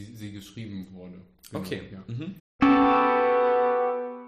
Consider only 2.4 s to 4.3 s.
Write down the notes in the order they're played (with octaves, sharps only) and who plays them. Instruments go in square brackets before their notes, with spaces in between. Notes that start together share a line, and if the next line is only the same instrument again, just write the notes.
[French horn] B3 [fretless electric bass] C#4 [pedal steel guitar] F#4 G4 A4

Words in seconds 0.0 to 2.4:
sie geschrieben wurde. Genau, Okay. Ja. Mhm.